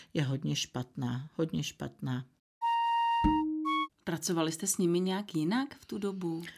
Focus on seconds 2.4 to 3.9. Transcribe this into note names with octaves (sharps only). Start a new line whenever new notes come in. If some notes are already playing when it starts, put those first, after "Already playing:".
A#5
D#4
C#6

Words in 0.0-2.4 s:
je hodně špatná. Hodně špatná.